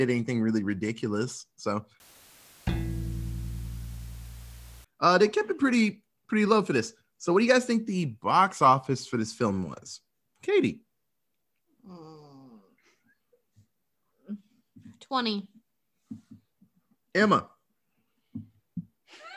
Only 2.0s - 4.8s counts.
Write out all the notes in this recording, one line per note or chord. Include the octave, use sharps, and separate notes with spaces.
A#1 E3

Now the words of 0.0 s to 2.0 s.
did anything really ridiculous. So